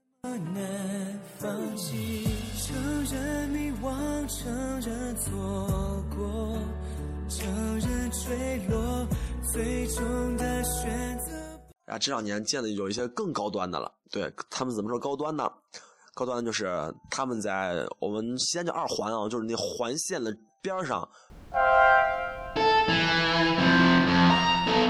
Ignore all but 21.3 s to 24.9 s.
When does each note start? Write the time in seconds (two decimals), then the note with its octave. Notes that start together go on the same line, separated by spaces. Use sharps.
21.54 C5 E5 F5 G5
22.57 A4
22.89 E3
23.58 C3 F3
24.07 F2
24.30 A#5
24.67 B3 A4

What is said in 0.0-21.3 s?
难放弃，承认迷惘，承认错过，承认坠落，最终的选择。啊，这两年见的有一些更高端的了。对他们怎么说高端呢？高端就是他们在我们西安叫二环啊，就是那环线的边上，